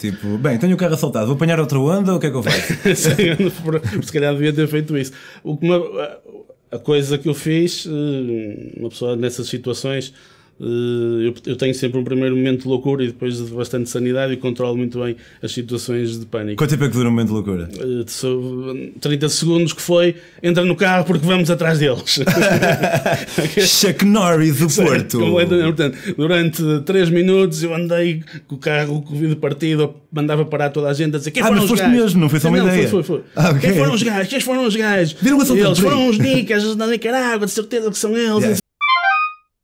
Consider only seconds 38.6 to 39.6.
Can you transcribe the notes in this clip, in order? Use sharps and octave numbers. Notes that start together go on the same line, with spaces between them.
D6
C6
F5
G5
D#6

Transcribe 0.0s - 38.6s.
Tipo, bem, tenho o carro assaltado, vou apanhar outra onda ou o que é que eu faço? Sim, se calhar devia ter feito isso. O que uma- a coisa que eu fiz, eh, uma pessoa nessas situações, eu, eu tenho sempre um primeiro momento de loucura e depois de bastante sanidade e controlo muito bem as situações de pânico. Quanto tempo é que dura um momento de loucura? Eh, de so- 30 segundos que foi, entra no carro porque vamos atrás deles. Chuck Norris do Porto. Completamente. Portanto, durante 3 minutos eu andei com o carro com o vidro partido, mandava parar toda a gente a dizer quem Ah, foram mas os foste mesmo, não foi só uma não, ideia. Foi, foi, foi. Ah, ok. Quem foram os gajos? Quem foram os gajos? Viram Eles foram os nicas da Nicarágua, de certeza que são eles.